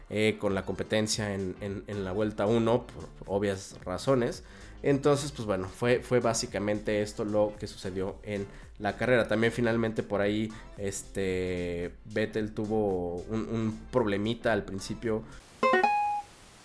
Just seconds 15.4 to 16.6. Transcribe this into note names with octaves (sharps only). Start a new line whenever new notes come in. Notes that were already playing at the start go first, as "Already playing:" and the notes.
C5
F#4
G#5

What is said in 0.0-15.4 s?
eh, con la competencia en, en la vuelta 1, por obvias razones. Entonces, pues bueno, fue, fue básicamente esto lo que sucedió en la carrera. También finalmente por ahí, este, Vettel tuvo un, problemita al principio